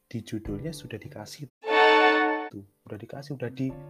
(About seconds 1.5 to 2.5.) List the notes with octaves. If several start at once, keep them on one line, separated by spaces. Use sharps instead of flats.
D#4 A4 C#5 F#5 A5